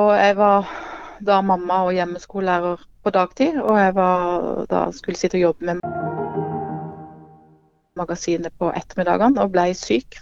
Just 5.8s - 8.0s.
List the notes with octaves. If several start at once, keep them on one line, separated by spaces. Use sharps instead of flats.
D#2 F4
F4
D#3
A#4
D#2 G#4
D#3 G4
D#2
D#3